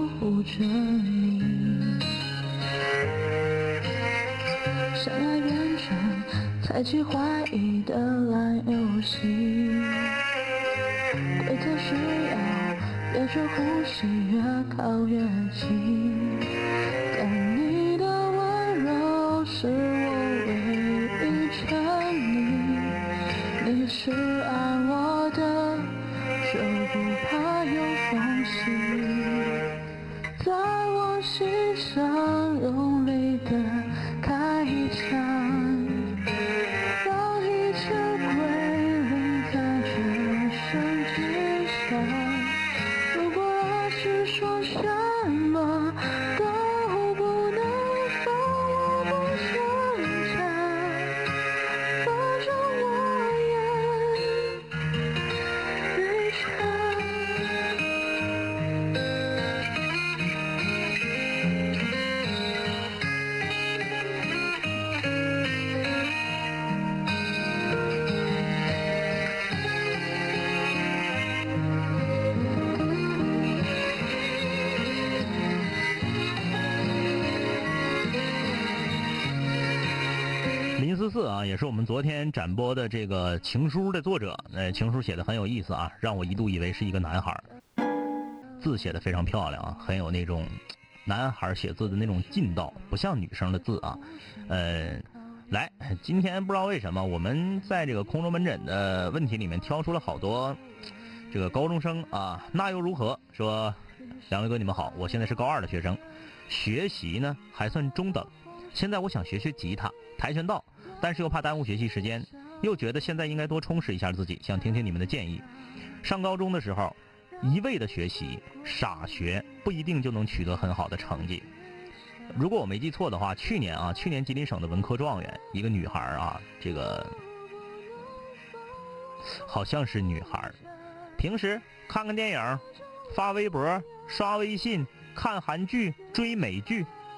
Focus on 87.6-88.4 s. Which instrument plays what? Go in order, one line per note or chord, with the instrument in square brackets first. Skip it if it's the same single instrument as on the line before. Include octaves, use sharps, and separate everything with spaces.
[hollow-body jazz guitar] A#3 D4 B4 G#5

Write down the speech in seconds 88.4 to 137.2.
字写的非常漂亮啊，很有那种男孩写字的那种劲道，不像女生的字啊。呃，来，今天不知道为什么我们在这个空中门诊的问题里面挑出了好多这个高中生啊，那又如何？说两位哥你们好，我现在是高二的学生，学习呢还算中等，现在我想学学吉他、跆拳道。但是又怕耽误学习时间，又觉得现在应该多充实一下自己，想听听你们的建议。上高中的时候，一味的学习，傻学，不一定就能取得很好的成绩。如果我没记错的话，去年啊，去年吉林省的文科状元，一个女孩啊，这个好像是女孩，平时看看电影，发微博，刷微信，看韩剧，追美剧，